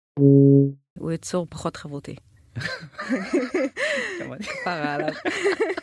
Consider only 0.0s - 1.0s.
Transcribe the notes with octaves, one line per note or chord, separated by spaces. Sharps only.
C#3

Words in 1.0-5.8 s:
הוא יצור פחות חברותי. גם אני- פרה עליו.